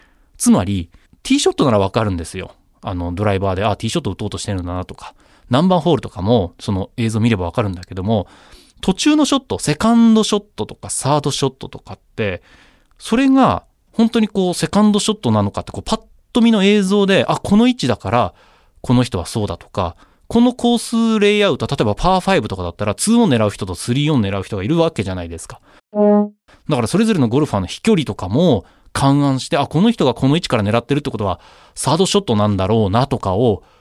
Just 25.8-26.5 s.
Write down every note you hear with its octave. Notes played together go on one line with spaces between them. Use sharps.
G#3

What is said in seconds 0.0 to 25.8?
つまり、ティーショットならわかるんですよ。あの、ドライバーで、あ、ティーショット打とうとしてるんだなとか。何番ホールとかも、その映像見ればわかるんだけども、途中のショット、セカンドショットとかサードショットとかって、それが本当にこうセカンドショットなのかってこうパッと見の映像で、あ、この位置だからこの人はそうだとか、このコー スレイアウト、例えばパー5とかだったら2オン狙う人と3オン狙う人がいるわけじゃないですか。